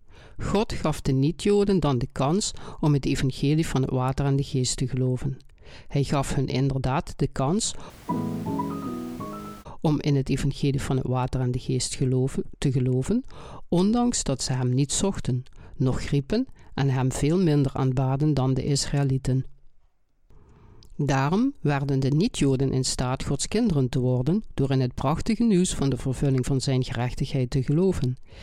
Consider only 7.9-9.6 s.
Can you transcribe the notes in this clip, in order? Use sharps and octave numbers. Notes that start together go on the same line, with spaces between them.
A2 E3 G#3 B3 B5
F#2 E3 G#3 C#4 A5
B5
D#6
B2 F#3 B3 E4 D#6
D#3 G#3 D#4 C#6
E6
E6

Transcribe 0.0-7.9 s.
God gaf de niet-Joden dan de kans om het evangelie van het water en de geest te geloven. Hij gaf hun inderdaad de kans